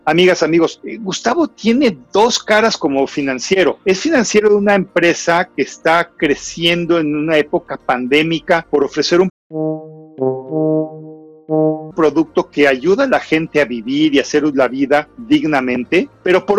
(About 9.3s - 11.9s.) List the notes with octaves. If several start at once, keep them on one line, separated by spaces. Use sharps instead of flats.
D#3
C3
D#3
D#3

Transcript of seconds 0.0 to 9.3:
amigas, amigos, eh, Gustavo tiene dos caras como financiero. Es financiero de una empresa que está creciendo en una época pandémica por ofrecer un